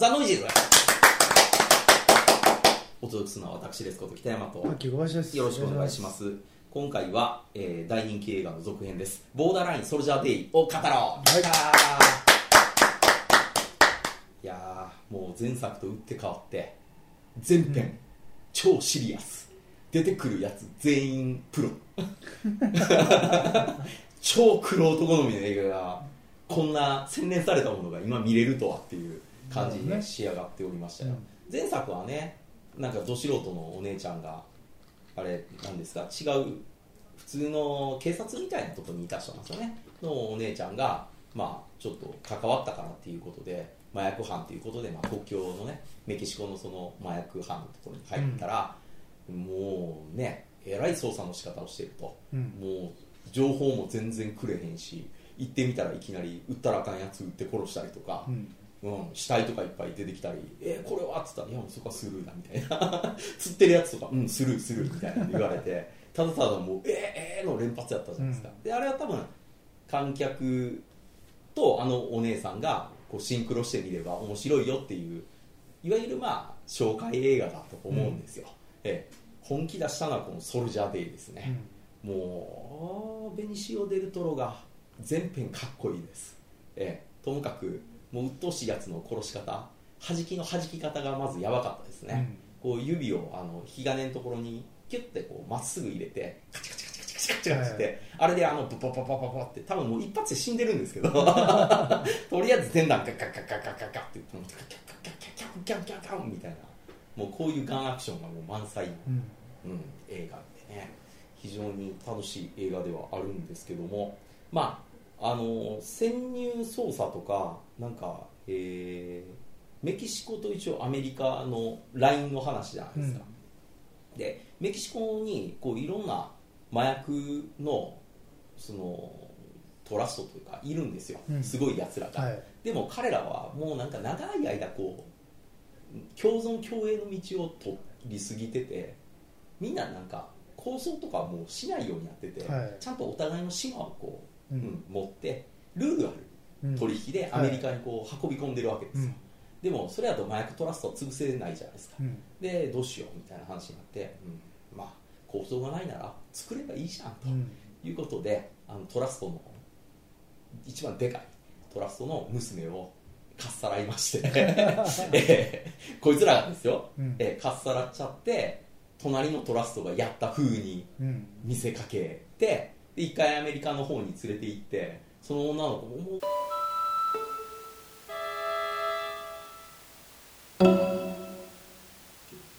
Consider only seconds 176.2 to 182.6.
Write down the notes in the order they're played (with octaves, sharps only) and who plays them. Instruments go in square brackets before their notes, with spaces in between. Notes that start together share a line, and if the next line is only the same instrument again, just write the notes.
[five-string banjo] D5 [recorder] B5
[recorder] E6
[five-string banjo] A4
[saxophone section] G#4 D5 E5
[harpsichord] F#3 E4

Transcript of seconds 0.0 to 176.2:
ザ・ノイジーズ。お届けするのは私ですこと北山と。秋小林です。よろしくお願いします。今回は、えー大人気映画の続編です。ボーダーラインソルジャーデイを語ろう、はい。やー。いやーもう前作と打って変わって全編、うん。超シリアス。出てくるやつ全員プロ。超クロート好みの映画がこんな洗練されたものが今見れるとはっていう感じに、仕上がっておりましたよ、うん。前作はねなんかど素人のお姉ちゃんがあれなんですか違う普通の警察みたいなところにいた人なんですよね。のお姉ちゃんがまあちょっと関わったからっていうことで麻薬犯ということで、まあ、国境のねメキシコのその麻薬犯のところに入ったら、もうねえらい捜査の仕方をしていると、うん。もう情報も全然くれへんし行ってみたらいきなり撃ったらあかんやつ撃って殺したりとか、うんうん、死体とかいっぱい出てきたり「えーこれは?」っつったら「いやもうそこはスルーだ」みたいな。釣ってるやつとか「うん。スルースルー」みたいな言われて ただただもう「えー、えー、の連発やったじゃないですか、うん。であれは多分観客とあのお姉さんがこうシンクロしてみれば面白いよっていういわゆるまあ紹介映画だと思うんですよ、ええ。本気出したのはこの「ソルジャーデイ」ですね、もうベニシオ・デルトロが全編かっこいいです、ええ、ともかくもう鬱陶しいやつの殺し方弾きの弾き方がまずやばかったですね、うん、こう指をあの引き金のところにキュッてこうまっすぐ入れてカチカチカチカチカチカチカチって、はい、あれであのパパパパパパって多分もう一発で死んでるんですけどとりあえず全段カッカッカッカカカカって言ってキカッカャカキカッカみたいなもうこういうガンアクションがもう満載、うんうん、映画でね非常に楽しい映画ではあるんですけどもまああの潜入捜査とかなんか、えーメキシコと一応アメリカのラインの話じゃないですか、でメキシコにこういろんな麻薬のそのトラストというかいるんですよ、うん。すごいやつらが、はい。でも彼らはもうなんか長い間こう共存共栄の道を取りすぎててみんななんか構想とかはもうしないようになってて、はい。ちゃんとお互いの島をこう、うん。うん持ってルールある。うん。取引でアメリカにこう運び込んでるわけですよ、うん。でもそれだと麻薬トラストは潰せないじゃないですか、うん。でどうしようみたいな話になって、うん。まあ構想がないなら作ればいいじゃんと、うん。いうことであのトラストの一番でかいトラストの娘をかっさらいまして、 ええこいつらがですよ、うん。ええかっさらっちゃって隣のトラストがやった風にうん。見せかけてで一回アメリカの方に連れて行ってその女の子も